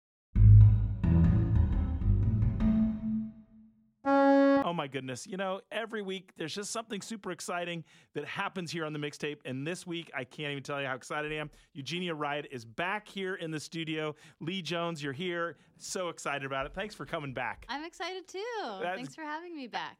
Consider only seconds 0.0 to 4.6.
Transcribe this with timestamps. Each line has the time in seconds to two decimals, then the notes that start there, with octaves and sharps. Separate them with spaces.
0.35 G#1
0.61 F#2
1.04 E2
1.24 A1
1.55 D#2
1.72 C4
2.01 G1
2.23 A2
2.42 C3
2.60 A3
4.06 C#4